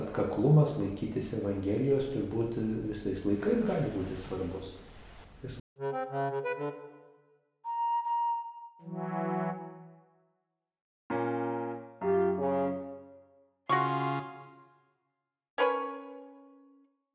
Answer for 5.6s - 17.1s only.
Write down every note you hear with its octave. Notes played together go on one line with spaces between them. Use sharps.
C#3
C4
C#3
C#3
B4
D3
A#5
A#5
E3 F#3
A#2 A#3 C#4
F#2 F4 G4
C#3
C#3 F4 F#4 C6 C#6
C#4 A#4 B4 C#5